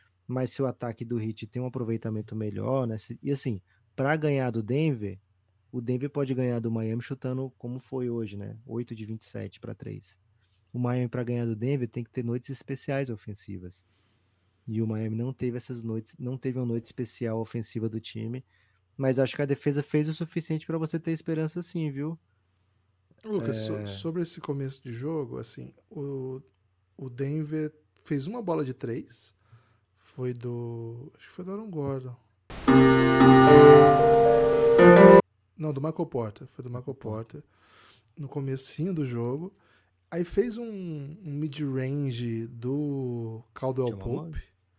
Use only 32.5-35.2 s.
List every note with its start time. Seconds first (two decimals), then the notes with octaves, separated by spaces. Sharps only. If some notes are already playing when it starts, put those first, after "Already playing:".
32.67 C3 A#4
32.95 F4
33.20 C3 G5
33.47 D3 D5
33.73 F5
33.99 A#4
34.26 D5
34.53 A#4
34.78 F3 C5
34.96 G3